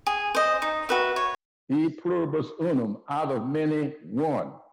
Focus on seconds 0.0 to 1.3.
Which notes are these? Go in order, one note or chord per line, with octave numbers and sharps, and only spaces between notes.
G#4
C5 D#5
D#4
F#4 B4 E5
C#5